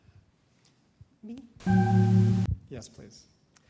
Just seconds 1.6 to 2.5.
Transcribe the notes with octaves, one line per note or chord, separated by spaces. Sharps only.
A2 F#3 G5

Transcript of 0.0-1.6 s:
Me?